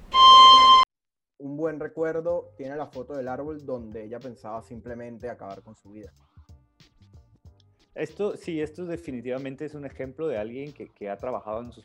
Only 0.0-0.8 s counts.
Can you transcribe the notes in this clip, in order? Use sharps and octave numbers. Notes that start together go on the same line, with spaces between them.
C6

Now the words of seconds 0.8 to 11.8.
un buen recuerdo, tiene la foto del árbol donde ella pensaba simplemente acabar con su vida. Esto, sí, esto definitivamente es un ejemplo de alguien que, que, ha trabajado en sus